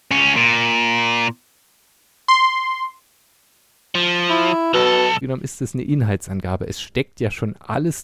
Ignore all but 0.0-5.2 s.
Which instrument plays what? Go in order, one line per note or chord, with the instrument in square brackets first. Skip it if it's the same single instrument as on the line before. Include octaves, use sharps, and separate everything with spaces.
[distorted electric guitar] C#2 C#4
A#2
[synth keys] C6
[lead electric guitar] F3
[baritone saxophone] E4
[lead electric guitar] B1 A4 [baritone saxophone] B2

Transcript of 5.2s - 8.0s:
genommen ist es eine Inhaltsangabe. Es steckt ja schon alles